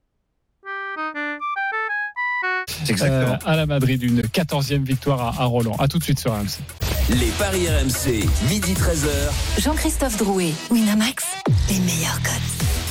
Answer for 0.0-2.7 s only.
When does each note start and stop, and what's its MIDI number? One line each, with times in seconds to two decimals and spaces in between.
0.65 0.92 67
0.97 1.09 63
1.15 1.34 62
1.41 1.52 86
1.56 1.68 79
1.72 1.85 69
1.89 2.06 80
2.17 2.40 83
2.43 2.61 66